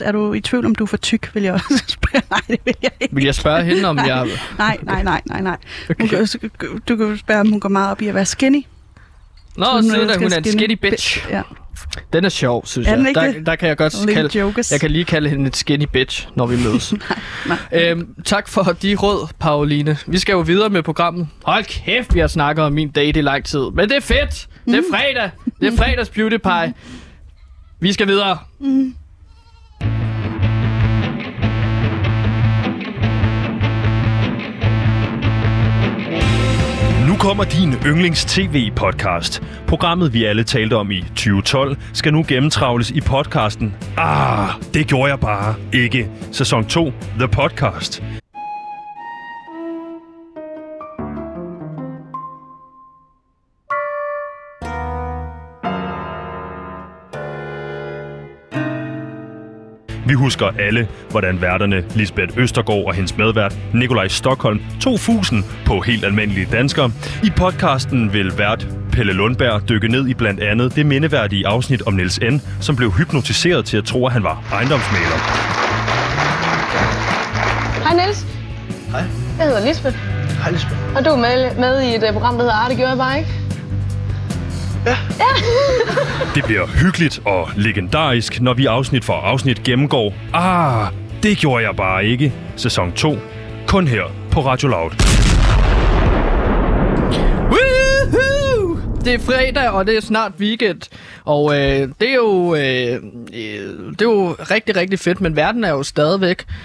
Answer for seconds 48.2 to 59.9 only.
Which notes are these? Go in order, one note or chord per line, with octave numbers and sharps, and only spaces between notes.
G#5
A#5
E4
D#4
D#4
D6
D2
E4
F3
D#3
C4
C6
D5 C#6 F6 B6
D#2 A#3 B3 A#4
D#1 F#2 F5
D2 F4 G#4 A#4 B4 D5
A2 C3 D#4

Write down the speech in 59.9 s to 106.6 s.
Vi husker alle, hvordan værterne Lisbeth Østergaard og hendes medvært Nikolaj Stockholm tog fusen på helt almindelige danskere. I podcasten vil vært Pelle Lundberg dykke ned i blandt andet det mindeværdige afsnit om Niels N., som blev hypnotiseret til at tro, at han var ejendomsmaler. Hej. Jeg hedder Lisbeth, Hej Lisbeth. og du er med, med i et uh, program, der hedder det gjorde jeg bare ikke. Det bliver hyggeligt og legendarisk, når vi afsnit for afsnit gennemgår Ah, det gjorde jeg bare ikke. Sæson 2. Kun her på Radio Loud. Woohoo! Det er fredag, og det er snart weekend. Og øh, det, er jo, øh, øh, det er jo rigtig, rigtig fedt, men verden er jo stadigvæk